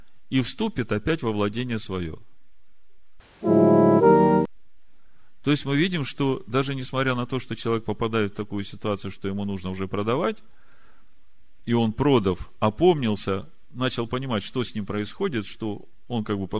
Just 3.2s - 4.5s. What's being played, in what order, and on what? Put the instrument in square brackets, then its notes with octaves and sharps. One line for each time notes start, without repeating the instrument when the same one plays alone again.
[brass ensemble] A2 D3 F3 F#3 G#3 E4
D#2 F#3 G3 G4 A#4